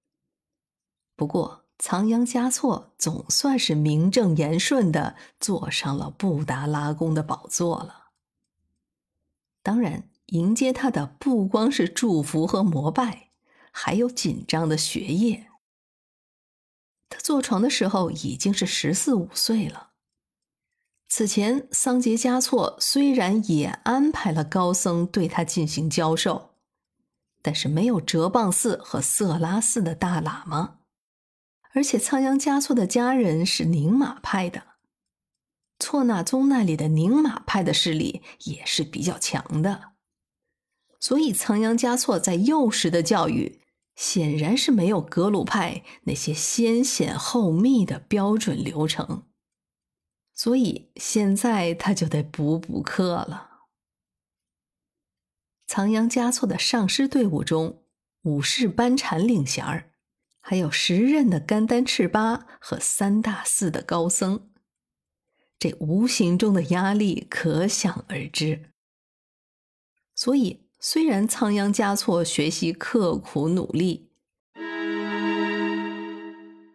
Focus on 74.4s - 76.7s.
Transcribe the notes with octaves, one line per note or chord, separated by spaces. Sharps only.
G#3 E4 A#5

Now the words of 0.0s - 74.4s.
不过，仓央嘉措总算是名正言顺的坐上了布达拉宫的宝座了。当然，迎接他的不光是祝福和膜拜，还有紧张的学业。他坐床的时候已经是十四五岁了。此前，桑杰嘉措虽然也安排了高僧对他进行教授，但是没有哲蚌寺和色拉寺的大喇嘛，而且仓央嘉措的家人是宁玛派的，错那宗那里的宁玛派的势力也是比较强的，所以仓央嘉措在幼时的教育显然是没有格鲁派那些先显后密的标准流程。所以现在他就得补补课了。仓央嘉措的上师队伍中，五世班禅领衔儿，还有十任的甘丹赤巴和三大寺的高僧，这无形中的压力可想而知。所以，虽然仓央嘉措学习刻苦努力，